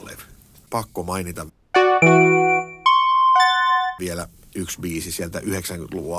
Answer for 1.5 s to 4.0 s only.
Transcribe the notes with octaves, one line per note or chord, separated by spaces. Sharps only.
F#4 D5 F#5
E3 F#4 D7
C6 C#6
F#5 A6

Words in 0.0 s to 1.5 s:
levy. Pakko mainita